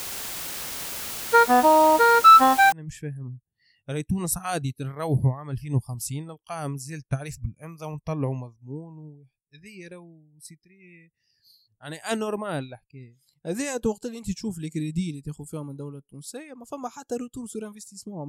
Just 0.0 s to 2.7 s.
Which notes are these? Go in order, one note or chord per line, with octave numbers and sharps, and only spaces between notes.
A#4
B3
D#4
A#4
E6
C4
G5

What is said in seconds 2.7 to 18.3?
أنا مش فاهمها. راهي تونس عادي نروحوا عام 2050 نلقاها مازال تعريف بالأمضة ونطلعوا مضمون هذه راهو c'est très يعني anormal الحكاية. هذه وقت اللي أنت تشوف les crédits اللي تاخذ فيهم من الدولة التونسيه ما فما حتى retour sur investissement